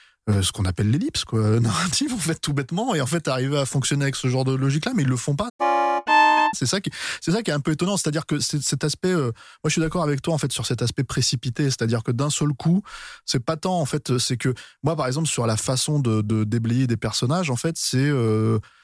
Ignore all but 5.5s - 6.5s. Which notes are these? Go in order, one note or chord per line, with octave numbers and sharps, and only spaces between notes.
C#4 F4 D5
D#4 A5 C6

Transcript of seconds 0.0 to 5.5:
euh, ce qu'on appelle l'ellipse quoi narrative en fait tout bêtement et en fait arriver à fonctionner avec ce genre de logique là mais ils le font pas.